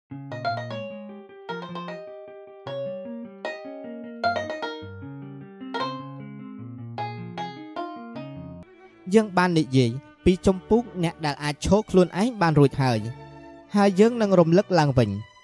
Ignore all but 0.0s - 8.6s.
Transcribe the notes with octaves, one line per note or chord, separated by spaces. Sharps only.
C#3
A#2 D#5
F5
A#2
D#5
G#3 C#5
G#3
G4
G4
F3 A#4
C5
F3
C5
G4 D#5
G4
G4
G4
C3 C#5
G3
A#3
G3
G4 D#5
C#4
A#3
A#3
G2 F5
D#5
D#4
D#5
D#4 A#4
G2
C#3
G3
G3
C4
A#4
C#3 C5
C#3
G#3
C4
A#2
A#2
A#2 G#4
F3
C3 G#4
D#4
D#4 F4
A#3
C#3 D#4
F2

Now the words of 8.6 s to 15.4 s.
យើងបាននិយាយពីចម្ពោះអ្នកដែលអាចឈរខ្លួនឯងបានរួចហើយហើយយើងនឹងរំលឹកឡើងវិញ